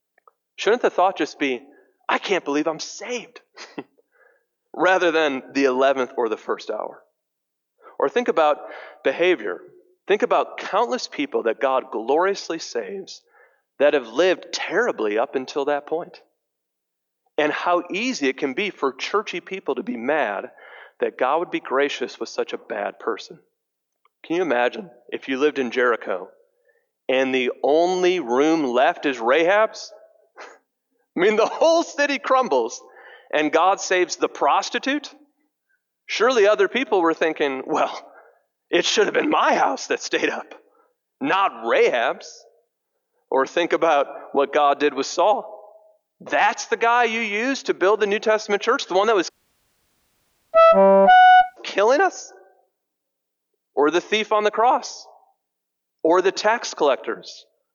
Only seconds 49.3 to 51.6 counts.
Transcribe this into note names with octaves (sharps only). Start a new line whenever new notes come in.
E5
G3
F#5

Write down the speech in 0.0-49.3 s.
Shouldn't the thought just be, I can't believe I'm saved, rather than the 11th or the first hour? Or think about behavior. Think about countless people that God gloriously saves that have lived terribly up until that point. And how easy it can be for churchy people to be mad that God would be gracious with such a bad person. Can you imagine if you lived in Jericho and the only room left is Rahab's? I mean, the whole city crumbles and God saves the prostitute? Surely other people were thinking, well, it should have been my house that stayed up, not Rahab's. Or think about what God did with Saul. That's the guy you used to build the New Testament church, the one that was